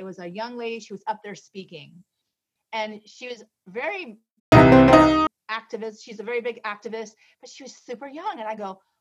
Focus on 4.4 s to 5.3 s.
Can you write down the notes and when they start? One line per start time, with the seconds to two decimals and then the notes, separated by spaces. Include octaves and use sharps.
4.52 C2 C3 E3 D#4
4.72 C4
4.88 C4
4.93 D#4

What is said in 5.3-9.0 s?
activist. She's a very big activist, but she was super young. And I go,